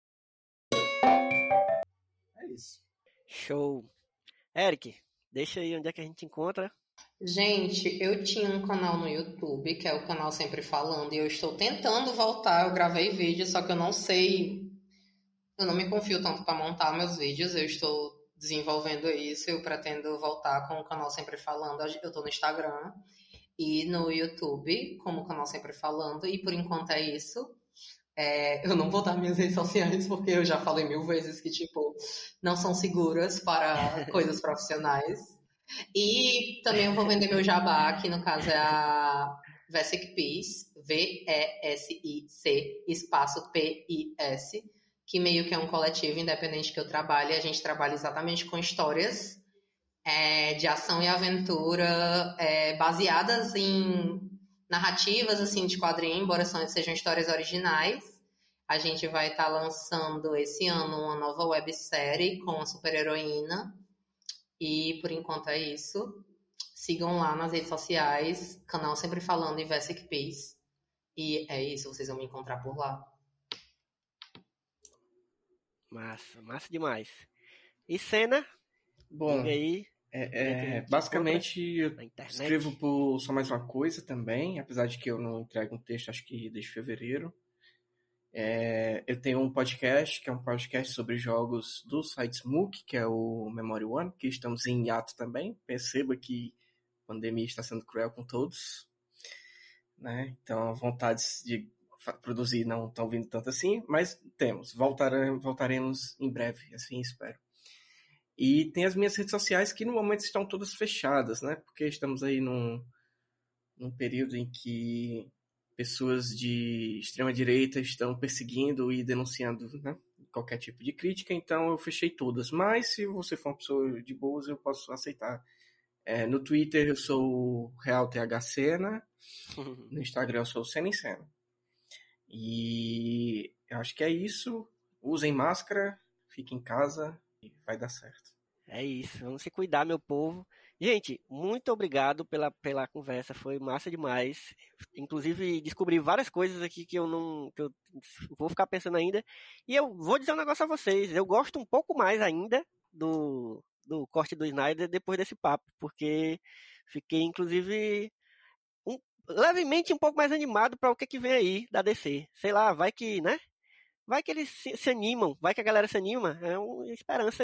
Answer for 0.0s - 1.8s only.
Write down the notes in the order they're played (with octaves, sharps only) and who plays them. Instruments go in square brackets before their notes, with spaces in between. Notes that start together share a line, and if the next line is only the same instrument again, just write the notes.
[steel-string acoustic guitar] C#5
[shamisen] C4 F4
[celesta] D7
D5 G5
E5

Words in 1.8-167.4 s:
É isso. Show. Eric, deixa aí onde é que a gente encontra. Gente, eu tinha um canal no YouTube, que é o canal Sempre Falando, e eu estou tentando voltar. Eu gravei vídeo, só que eu não sei. Eu não me confio tanto para montar meus vídeos. Eu estou desenvolvendo isso. Eu pretendo voltar com o canal Sempre Falando. Eu tô no Instagram e no YouTube, como o canal Sempre Falando. E por enquanto é isso. É, eu não vou dar minhas redes sociais, porque eu já falei mil vezes que, tipo, não são seguras para coisas profissionais. E também eu vou vender meu jabá, que no caso é a Vesic Peace, V-E-S-I-C, espaço P-I-S que meio que é um coletivo independente que eu trabalho, e a gente trabalha exatamente com histórias é, de ação e aventura é, baseadas em narrativas assim de quadrinho, embora sejam histórias originais. A gente vai estar tá lançando esse ano uma nova websérie com a super-heroína. E por enquanto é isso. Sigam lá nas redes sociais, canal Sempre Falando e Vesic Peace. E é isso, vocês vão me encontrar por lá. Massa, massa demais. E cena? Bom, Diga aí. é, é, basicamente eu escrevo por Só Mais Uma Coisa também, apesar de que eu não entrego um texto, acho que desde fevereiro. É, eu tenho um podcast, que é um podcast sobre jogos do site Smook, que é o Memory One, que estamos em hiato também. Perceba que a pandemia está sendo cruel com todos. Né? Então, vontades de produzir não estão vindo tanto assim, mas temos. Voltaremos, voltaremos em breve, assim espero. E tem as minhas redes sociais que no momento estão todas fechadas, né? Porque estamos aí num, num período em que pessoas de extrema direita estão perseguindo e denunciando né, qualquer tipo de crítica, então eu fechei todas. Mas se você for uma pessoa de boas, eu posso aceitar. É, no Twitter eu sou o Real TH Sena, no Instagram eu sou o Sena em Sena. E eu acho que é isso. Usem máscara, fiquem em casa e vai dar certo. É isso, vamos se cuidar, meu povo. Gente, muito obrigado pela, pela conversa, foi massa demais. Inclusive, descobri várias coisas aqui que eu não. que eu vou ficar pensando ainda. E eu vou dizer um negócio a vocês, eu gosto um pouco mais ainda do, do corte do Snyder depois desse papo, porque fiquei, inclusive, levemente um pouco mais animado para o que, que vem aí da DC. Sei lá, vai que, né? Vai que eles se, se animam, vai que a galera se anima, é uma esperança